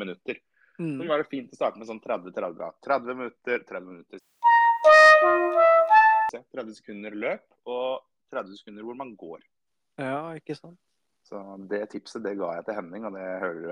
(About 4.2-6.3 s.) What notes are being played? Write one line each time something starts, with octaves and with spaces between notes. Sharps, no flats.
A#5
D#5
F4
E5
A5